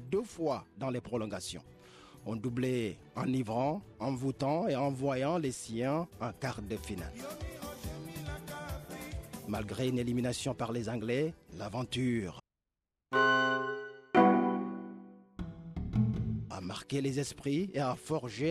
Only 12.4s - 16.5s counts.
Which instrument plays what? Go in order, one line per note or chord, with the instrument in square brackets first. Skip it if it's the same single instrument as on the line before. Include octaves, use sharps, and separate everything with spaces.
[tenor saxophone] C3 [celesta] G#4 C6 [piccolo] F#6
[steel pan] G3 B3 E4 F#4
[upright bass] E3
D1
A#2 A3
A1 D#2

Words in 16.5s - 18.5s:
a marqué les esprits et a forgé